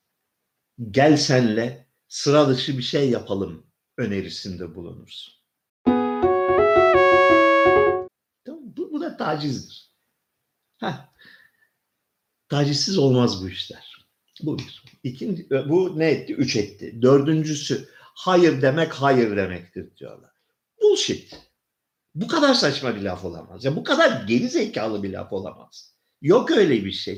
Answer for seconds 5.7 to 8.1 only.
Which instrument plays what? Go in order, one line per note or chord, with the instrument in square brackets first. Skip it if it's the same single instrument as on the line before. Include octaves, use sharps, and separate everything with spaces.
[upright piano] B3 [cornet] G#4
[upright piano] F#4 [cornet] C#5
[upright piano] F#4
[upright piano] G#4 [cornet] E5
[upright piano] F#4
[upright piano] F#4 [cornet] C#5
[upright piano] F#4
E4
F#4
G#4
F#4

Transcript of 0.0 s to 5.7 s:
Gel senle sıra dışı bir şey yapalım önerisinde bulunursun.